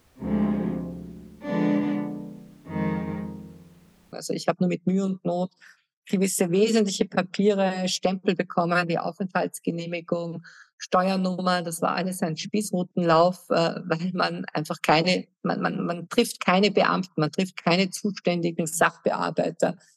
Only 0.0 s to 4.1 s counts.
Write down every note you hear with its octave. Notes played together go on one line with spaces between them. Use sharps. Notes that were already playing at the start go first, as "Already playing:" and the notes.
D2 C3 F3 G#3
D3 F3 G#3 B3 D4
F2 D#3 G#3